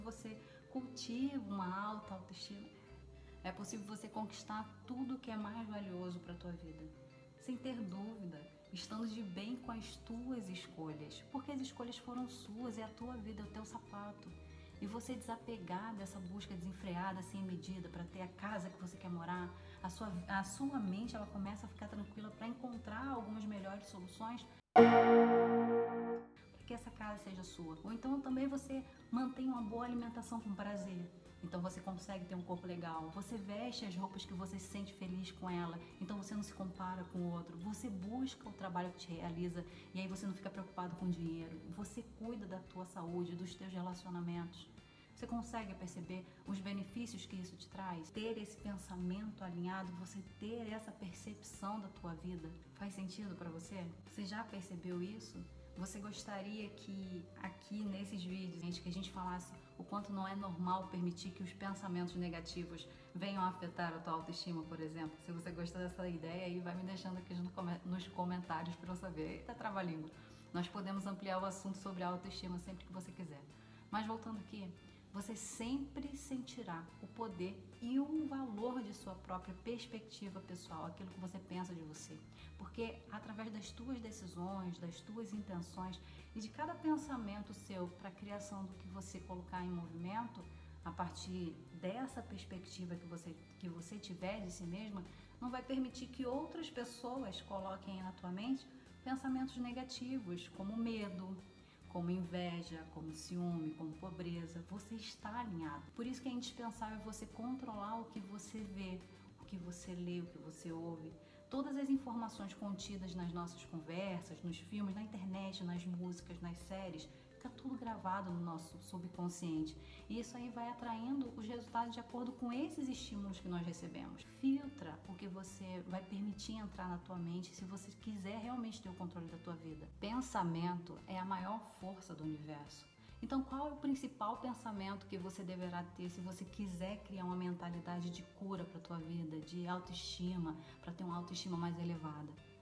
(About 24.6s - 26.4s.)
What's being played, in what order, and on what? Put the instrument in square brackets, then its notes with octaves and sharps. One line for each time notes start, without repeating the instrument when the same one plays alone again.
[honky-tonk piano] A#1 A#3 F5 F#5